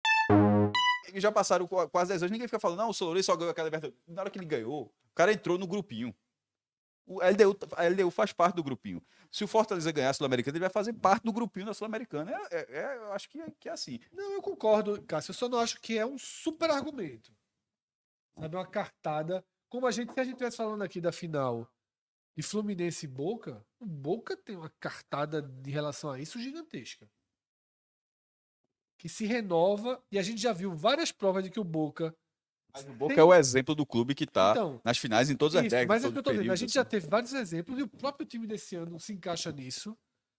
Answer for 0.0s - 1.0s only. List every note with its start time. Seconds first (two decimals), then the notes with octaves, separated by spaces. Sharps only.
0.05 A5
0.30 G#2
0.75 B5